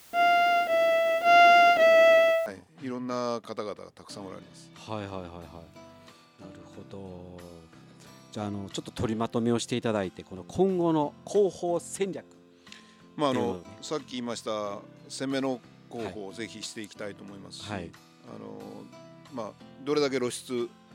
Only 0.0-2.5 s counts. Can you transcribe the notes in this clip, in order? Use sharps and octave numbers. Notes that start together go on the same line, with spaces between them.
F5
E5
F5
E5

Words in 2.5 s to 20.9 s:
はい、いろんな方々がたくさんおられます。はいはいはいはい。なるほど。じゃああのちょっと取りまとめをしていただいてこの今後の広報戦略。まああの、ね、さっき言いました攻めの広報をぜひしていきたいと思いますし、はい、あのまあどれだけ露出